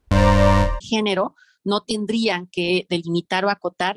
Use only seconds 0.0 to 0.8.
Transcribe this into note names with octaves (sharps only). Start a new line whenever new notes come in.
D#1 G2 D#4 C5 D5 A#5